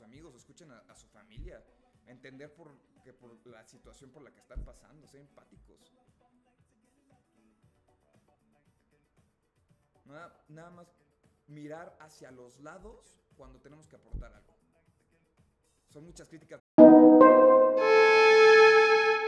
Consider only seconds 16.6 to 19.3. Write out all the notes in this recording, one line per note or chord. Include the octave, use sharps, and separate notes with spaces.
B3 D#4
C5
A4 G#5